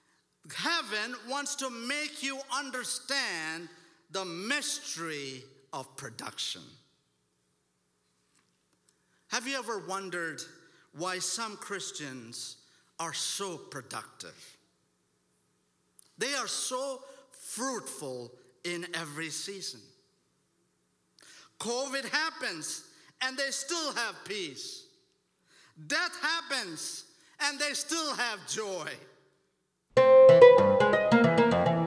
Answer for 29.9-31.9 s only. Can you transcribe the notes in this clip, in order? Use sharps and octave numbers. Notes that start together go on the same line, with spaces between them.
C4
E3
B4
G2
G#3
D#5
A#3
E3
A#3
F2
E3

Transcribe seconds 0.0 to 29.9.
heaven wants to make you understand the mystery of production. Have you ever wondered why some Christians are so productive? They are so fruitful in every season. COVID happens and they still have peace. Death happens and they still have joy.